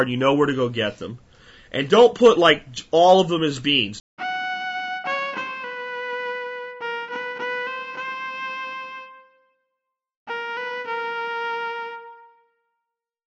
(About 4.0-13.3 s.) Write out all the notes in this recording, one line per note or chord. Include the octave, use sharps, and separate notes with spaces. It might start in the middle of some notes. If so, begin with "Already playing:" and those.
F#5
C#5
C5
B4
A#4
B4
B4
C5
C5
A#4
B4
A#4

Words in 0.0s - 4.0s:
and you know where to go get them. And don't put like all of them as beans.